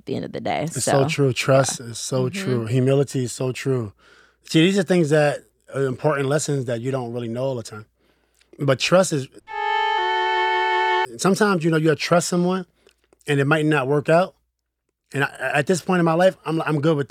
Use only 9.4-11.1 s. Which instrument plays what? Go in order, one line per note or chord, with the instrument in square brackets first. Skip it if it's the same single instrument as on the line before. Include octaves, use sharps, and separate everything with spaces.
[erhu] G#4 [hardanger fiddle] A4
[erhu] F#4